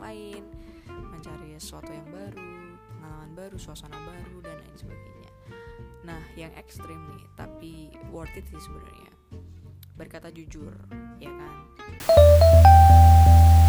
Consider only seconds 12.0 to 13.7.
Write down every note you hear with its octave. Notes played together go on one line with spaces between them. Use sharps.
E5
E2 D5
E5
E2
G5
E2
E2